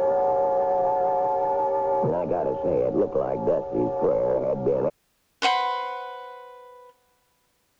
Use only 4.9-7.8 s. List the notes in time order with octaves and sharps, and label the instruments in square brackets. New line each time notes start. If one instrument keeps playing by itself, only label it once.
[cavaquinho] B4 C5 F#5 B5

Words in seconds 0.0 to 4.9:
And I gotta say, it looked like Dusty's prayer had been